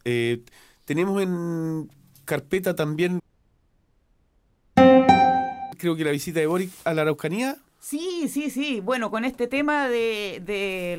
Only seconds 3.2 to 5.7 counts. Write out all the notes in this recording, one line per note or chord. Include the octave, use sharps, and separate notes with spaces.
C4
G5